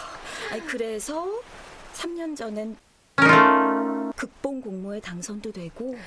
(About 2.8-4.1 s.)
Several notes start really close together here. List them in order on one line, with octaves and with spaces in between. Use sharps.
C#4 A#4 D#4 F4 A3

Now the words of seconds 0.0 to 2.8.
아니 그래서 3년 전엔